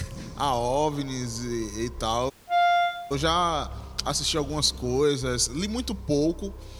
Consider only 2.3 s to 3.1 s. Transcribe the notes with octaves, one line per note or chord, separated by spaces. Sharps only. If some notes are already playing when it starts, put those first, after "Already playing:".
F5